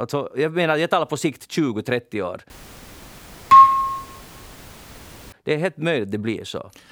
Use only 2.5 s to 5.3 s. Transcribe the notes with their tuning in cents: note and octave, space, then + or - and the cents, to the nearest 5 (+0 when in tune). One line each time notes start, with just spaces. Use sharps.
C#6 -45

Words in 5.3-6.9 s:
Det är helt möjligt att det blir så.